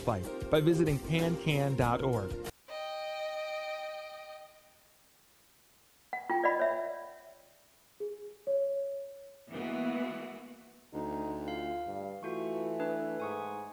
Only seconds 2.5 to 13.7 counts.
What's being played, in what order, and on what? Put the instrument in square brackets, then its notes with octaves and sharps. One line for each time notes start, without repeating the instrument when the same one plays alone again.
[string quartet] D#5 G5
[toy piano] F#5
F4 G5
D5 D#5 F#5 B5
C#5 E5
[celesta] G#4
C#5
[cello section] E3 G#3 A#3 B3 F#4
[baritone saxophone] D2 [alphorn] D#4
[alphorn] F4 [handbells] F5
[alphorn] G2
[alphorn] E3 [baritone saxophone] A3 [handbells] F4 F#4 C#6
[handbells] D4 B4
[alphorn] G#2 [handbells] G#5 C#6 D#6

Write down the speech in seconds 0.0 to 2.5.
fight by visiting pancan.org.